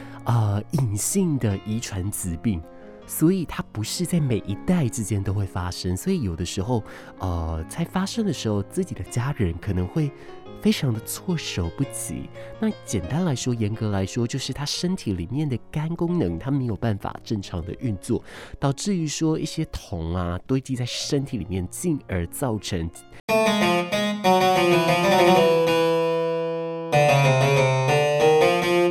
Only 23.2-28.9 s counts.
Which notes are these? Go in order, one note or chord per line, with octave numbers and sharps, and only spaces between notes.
A3
G#3
F3
G#3
F#3
F#3
F3
E3
F3
G3
F#3
F3
F#3
E3
E3
D3
C#3
C3
C#3
C3
D3
D#3
F3
F3